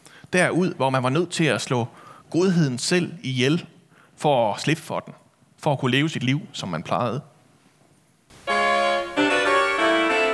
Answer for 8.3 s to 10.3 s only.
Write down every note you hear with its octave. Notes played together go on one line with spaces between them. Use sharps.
G#3 F4 C#5
C3 D4
F4 F#4 B4 D5
D4 G4 A#4 C#5
G3 A3 A#3 E4
A3 C4 D4 E4 F4 A4